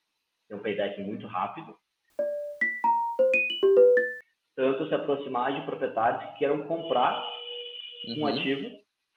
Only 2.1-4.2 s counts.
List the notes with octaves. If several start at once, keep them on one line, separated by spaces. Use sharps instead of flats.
D5
B6
A#5
C5
D#7
F#7
G4
B4
A6